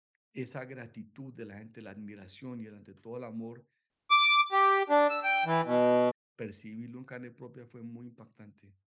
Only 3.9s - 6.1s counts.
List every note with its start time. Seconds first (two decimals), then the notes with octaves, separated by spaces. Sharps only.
4.11 D6
4.52 G4
4.89 D4
5.10 E6
5.24 G5
5.45 E3
5.66 B2